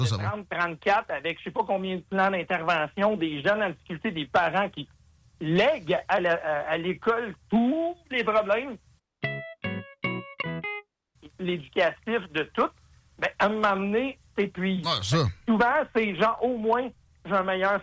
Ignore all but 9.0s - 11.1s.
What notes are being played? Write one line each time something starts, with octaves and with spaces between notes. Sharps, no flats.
C#2 C#3 E5
G#2 F#3 B3 C#5
B1 B2 F#3 E4 C#5
C#5
E2 E3 B3 E4 B4
G#4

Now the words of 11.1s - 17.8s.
l'éducatif de tout, ben, à un moment donné, t'épuises. Souvent, c'est genre, au moins, j'ai un meilleur